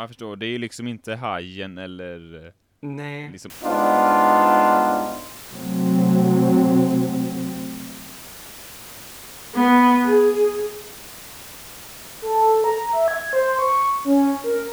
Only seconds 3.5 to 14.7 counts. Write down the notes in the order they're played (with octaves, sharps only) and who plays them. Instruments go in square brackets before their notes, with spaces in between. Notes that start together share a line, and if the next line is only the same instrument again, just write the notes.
[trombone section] G#2 G3 B3 D4 D#4 F4
[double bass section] C3 F#3 A3 C4
[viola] B3
G#4
[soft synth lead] A4
A#5
E5
G#6
C5
C#6
C#4
A#4